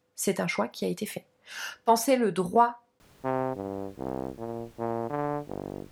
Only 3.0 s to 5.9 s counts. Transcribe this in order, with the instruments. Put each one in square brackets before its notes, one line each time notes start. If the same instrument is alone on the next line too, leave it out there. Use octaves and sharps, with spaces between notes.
[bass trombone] C3
G2
C2
A#2
A#2
D3
G1